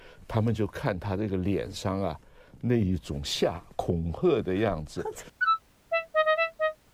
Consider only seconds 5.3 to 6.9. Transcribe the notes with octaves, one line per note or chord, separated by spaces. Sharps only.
F#6
E6
E5
D#5
D#5
E5
D#5